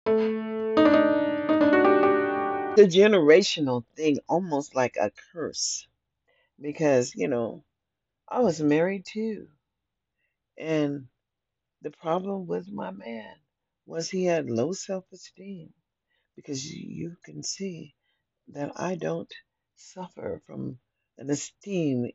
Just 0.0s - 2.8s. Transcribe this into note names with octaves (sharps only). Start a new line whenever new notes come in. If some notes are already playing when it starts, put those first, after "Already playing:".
A3
D#4
D4
D#4
D#4
D4
F#4
G4
G4